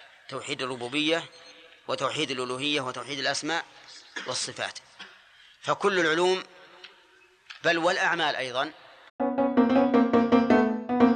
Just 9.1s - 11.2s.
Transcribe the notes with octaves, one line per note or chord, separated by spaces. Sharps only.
B3 C#4
B3 C#4
A#3 C4
C4
B3 C#4
A#3 C4
A#3 C4
A#3 C4
A3 B3
B3
A#3 C4